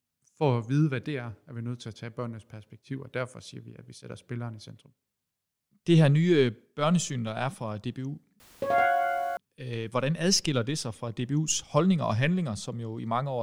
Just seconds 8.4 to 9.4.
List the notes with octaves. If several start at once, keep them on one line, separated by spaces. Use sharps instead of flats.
C#5
F5
F#5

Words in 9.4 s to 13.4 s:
øh, hvordan adskiller det sig fra DBU's holdninger og handlinger, som jo i mange år